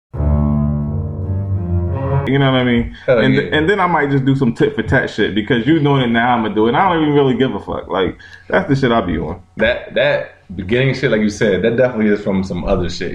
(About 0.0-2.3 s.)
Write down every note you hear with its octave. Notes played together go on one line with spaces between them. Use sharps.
D2
F#1
G2
F2
C#3